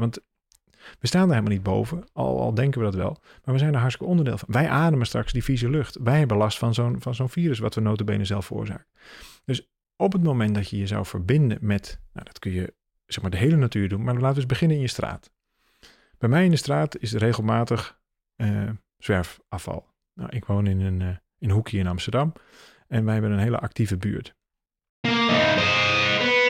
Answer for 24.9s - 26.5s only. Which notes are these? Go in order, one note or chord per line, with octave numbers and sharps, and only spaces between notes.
A#3
F3 D#4
C5 D#5
B3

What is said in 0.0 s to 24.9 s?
Want we staan er helemaal niet boven, al, al denken we dat wel. Maar we zijn er hartstikke onderdeel van. Wij ademen straks die vieze lucht. Wij hebben last van zo'n, van zo'n virus wat we notabene zelf veroorzaken. Dus op het moment dat je je zou verbinden met, nou dat kun je zeg maar de hele natuur doen, maar laten we eens beginnen in je straat. Bij mij in de straat is er regelmatig eh, zwerfafval. Nou, ik woon in een, eh, in een hoekje in Amsterdam en wij hebben een hele actieve buurt.